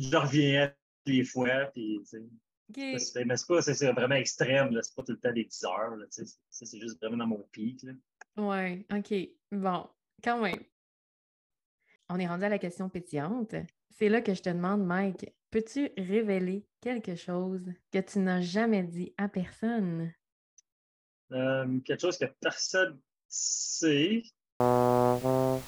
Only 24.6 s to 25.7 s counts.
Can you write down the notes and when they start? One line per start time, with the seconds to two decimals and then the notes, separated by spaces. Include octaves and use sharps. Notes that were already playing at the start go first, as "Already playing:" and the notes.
Already playing: B2
25.23 C3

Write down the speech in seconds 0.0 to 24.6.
Je reviens les fois, puis okay. Mais c'est pas, c'est vraiment extrême, c'est pas tout le temps des 10 heures, c'est juste vraiment dans mon pic. Là. Ouais, OK. Bon, quand même. On est rendu à la question pétillante. C'est là que je te demande, Mike, peux-tu révéler quelque chose que tu n'as jamais dit à personne? Euh, quelque chose que personne sait.